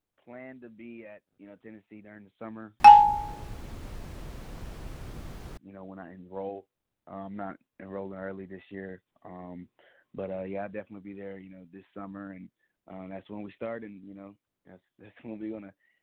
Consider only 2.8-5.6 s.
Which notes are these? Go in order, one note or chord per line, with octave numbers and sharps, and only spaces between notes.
G#5 A5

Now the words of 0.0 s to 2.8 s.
plan to be at you know Tennessee during the summer.